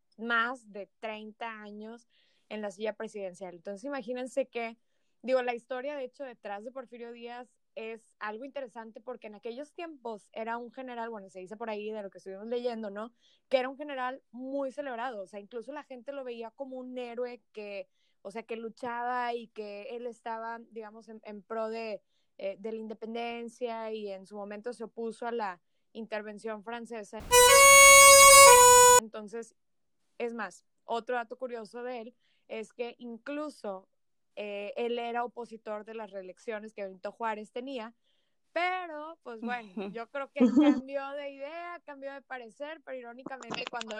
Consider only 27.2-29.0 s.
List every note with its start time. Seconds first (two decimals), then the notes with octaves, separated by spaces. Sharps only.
27.32 B4
27.49 C#5
28.30 C#5
28.47 B4